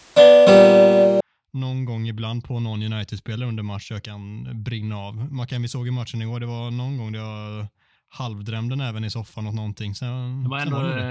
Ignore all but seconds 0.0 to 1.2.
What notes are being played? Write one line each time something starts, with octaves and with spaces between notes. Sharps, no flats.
B3 D4
A#2 G3 B3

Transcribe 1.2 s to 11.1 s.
någon gång ibland på någon United-spelare under match jag kan brinna av. Man kan, vi såg i matchen igår, det var någon gång där jag halvdrömde näven i soffan åt någonting. Sen, Det var, ändå, det det.